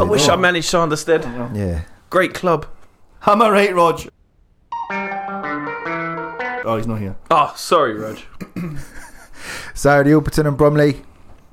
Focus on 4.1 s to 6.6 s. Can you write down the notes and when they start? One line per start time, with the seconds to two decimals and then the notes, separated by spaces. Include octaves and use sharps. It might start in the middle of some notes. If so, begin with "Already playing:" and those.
4.72 A#5
4.90 G3
5.11 G5
5.28 G3
5.43 D3
5.67 A#4
5.85 E3
6.17 A#4
6.39 B3